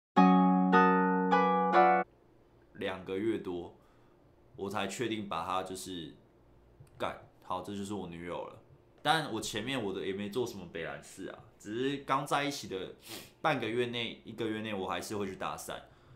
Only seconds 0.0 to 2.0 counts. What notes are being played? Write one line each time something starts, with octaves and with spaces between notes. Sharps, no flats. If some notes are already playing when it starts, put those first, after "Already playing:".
F#3 C#4 D#5 G#5
F#4 A#4 A5 D#6 F#6
B4 G#5 D6
F4 B4 C#5 D5 E5 F#5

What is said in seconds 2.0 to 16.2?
两个月多，我才确定把他就是干好，这就是我女友了。但我前面我的也没做什么北兰事啊，只是刚在一起的半个月内、一个月内，我还是会去搭讪，